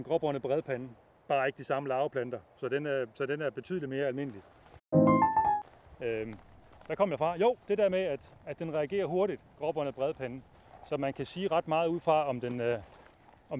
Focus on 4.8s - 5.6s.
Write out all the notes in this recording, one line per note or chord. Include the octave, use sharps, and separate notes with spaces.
A2 E3 C4 D#4
C6
A5
A5
G#5